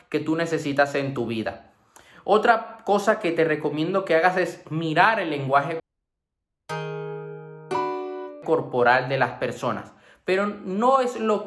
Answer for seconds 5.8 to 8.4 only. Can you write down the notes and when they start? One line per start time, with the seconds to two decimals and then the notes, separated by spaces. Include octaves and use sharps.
6.69 D#3 D#4 G#4
7.71 D4 F#4 B5